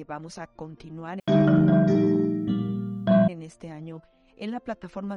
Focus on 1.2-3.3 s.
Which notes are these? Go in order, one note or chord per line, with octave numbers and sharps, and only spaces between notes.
D3 G3 A3 D#4 G4
F3
G3
A#2 A3 D#4 G4
A#2 G3 A#3
A#2 F3 G3 A#3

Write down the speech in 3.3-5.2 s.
en este año en la plataforma